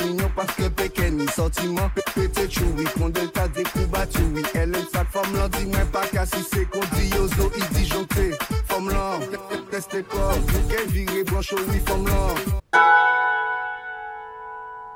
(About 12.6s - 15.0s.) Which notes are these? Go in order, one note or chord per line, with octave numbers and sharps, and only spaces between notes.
A4 B4 F#5 G#5